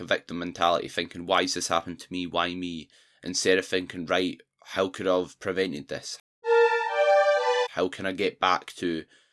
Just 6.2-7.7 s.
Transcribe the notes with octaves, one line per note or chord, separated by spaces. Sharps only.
A#4 A5
D5 G5
B4 A5 B5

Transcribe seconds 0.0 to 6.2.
victim mentality, thinking, why has this happened to me? Why me? Instead of thinking, right, how could I have prevented this?